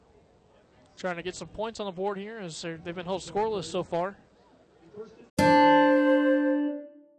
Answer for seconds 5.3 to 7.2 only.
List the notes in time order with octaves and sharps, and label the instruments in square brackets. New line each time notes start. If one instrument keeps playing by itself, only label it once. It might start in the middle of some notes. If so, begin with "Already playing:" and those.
[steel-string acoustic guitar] D4 [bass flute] C5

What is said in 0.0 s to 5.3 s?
Trying to get some points on the board here as they've been held scoreless so far.